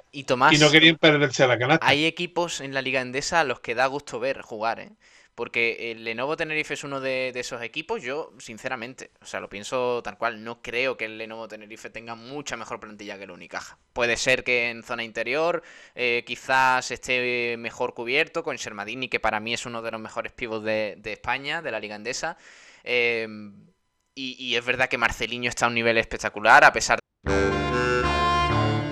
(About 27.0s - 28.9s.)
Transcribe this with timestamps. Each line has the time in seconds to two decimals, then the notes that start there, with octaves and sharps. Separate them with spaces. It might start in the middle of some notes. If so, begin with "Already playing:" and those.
27.26 D2 G2
27.51 F4
27.71 B2
28.03 D2 F4
28.50 A2 D3